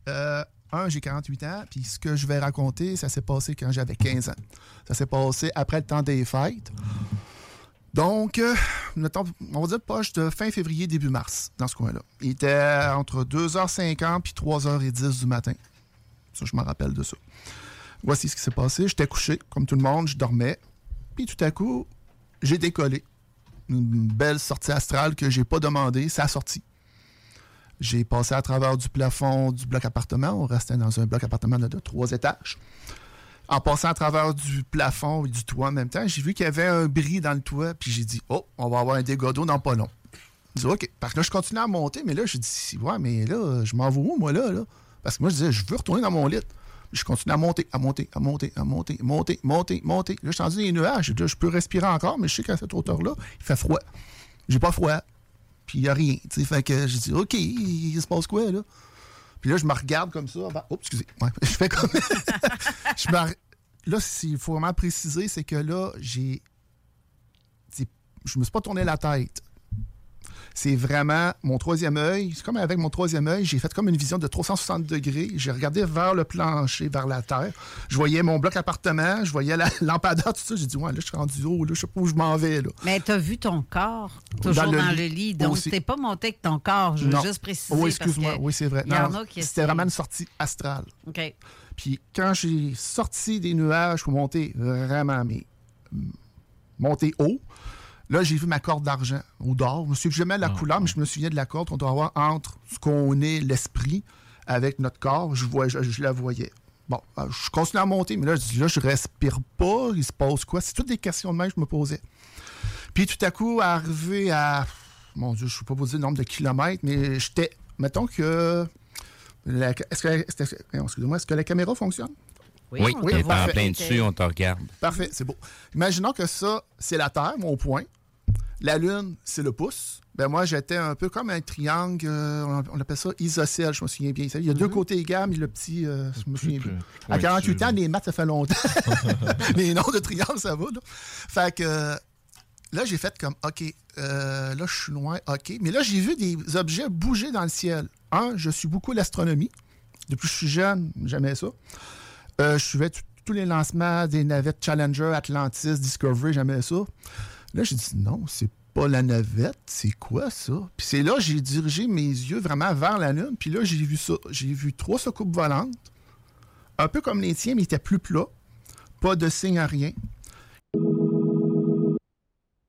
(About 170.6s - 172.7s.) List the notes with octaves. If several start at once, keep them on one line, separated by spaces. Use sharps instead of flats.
D#3 E3 G#3 A#3 E4 G#4